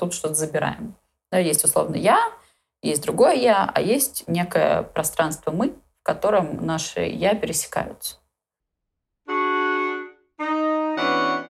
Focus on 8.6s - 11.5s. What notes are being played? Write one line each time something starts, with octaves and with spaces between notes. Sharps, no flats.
D4 F#4 G#4
D#4
E3 B3 C#4 D4 F#4 F#5